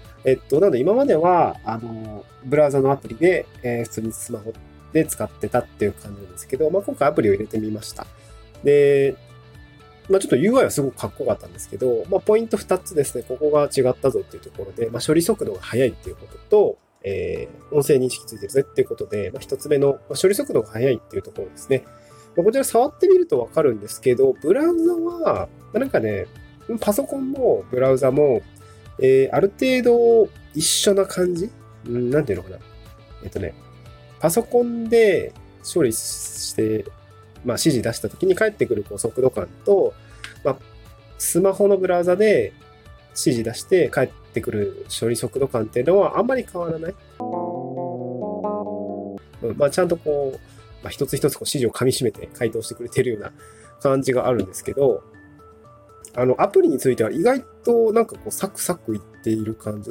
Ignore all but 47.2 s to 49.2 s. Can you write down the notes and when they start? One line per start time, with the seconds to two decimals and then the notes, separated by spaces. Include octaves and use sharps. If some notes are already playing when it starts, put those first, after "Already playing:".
Already playing: A2 B3
47.33 F3
47.54 C3 B3
47.77 F3
47.88 B2
47.99 F3
48.21 F#2 G#3
48.44 G#3
48.55 G2
48.66 G#3
48.89 F4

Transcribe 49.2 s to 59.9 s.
うん、まあ、ちゃんとこう、まあ、一つ一つこう指示を噛み締めて回答してくれてるような感じがあるんですけど、あの、アプリについては意外となんかこうサクサクいっている感じ。